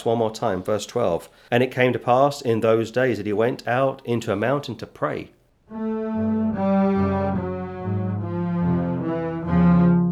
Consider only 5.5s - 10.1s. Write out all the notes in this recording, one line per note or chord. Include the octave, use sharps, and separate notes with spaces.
A3
G2
G3
F#2 C#3
F#3
G#2
F3
F2 C3
E3
E2 C#3 F3